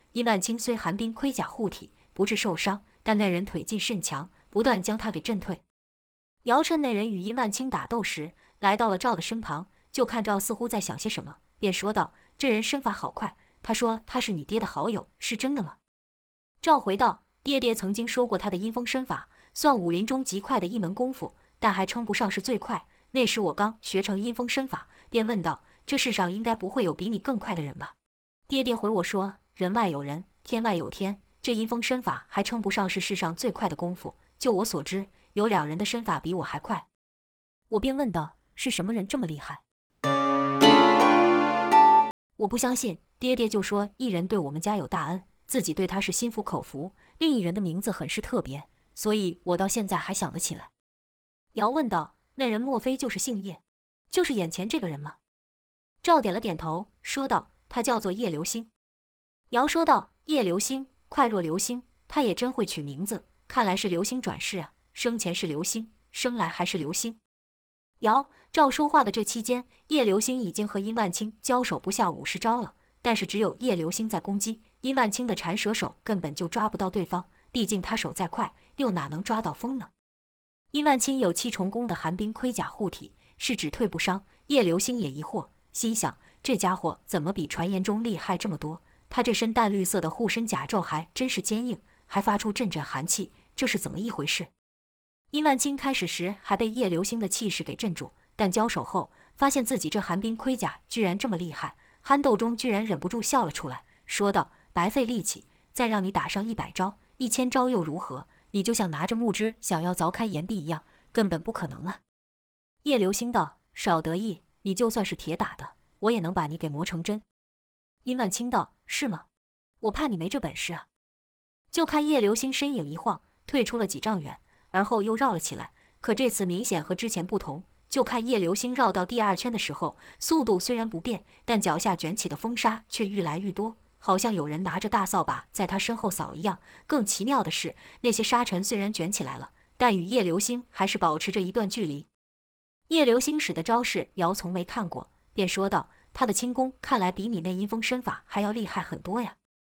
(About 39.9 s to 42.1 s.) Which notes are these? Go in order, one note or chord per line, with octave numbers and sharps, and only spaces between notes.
C#3 D5
C#3 A3 D4 F4 B5
B4 G5 C#6
G4 A5